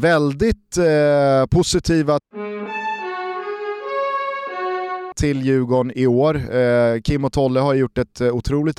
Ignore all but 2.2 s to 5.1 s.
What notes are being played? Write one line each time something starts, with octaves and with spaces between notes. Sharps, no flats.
G#3
A5
F#4
G#4
C#5
F#4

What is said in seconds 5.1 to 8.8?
till Djurgården i år. Eh, Kim och Tolle har gjort ett eh, otroligt